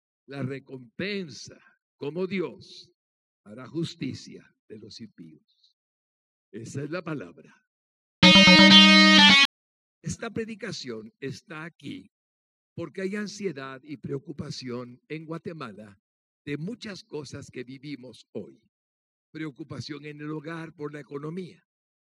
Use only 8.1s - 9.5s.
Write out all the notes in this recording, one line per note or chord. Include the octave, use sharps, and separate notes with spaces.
F#3 D#4
G3
F#3
G3
D#4
D4
C#4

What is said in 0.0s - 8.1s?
la recompensa, como Dios hará justicia de los impíos. Esa es la palabra.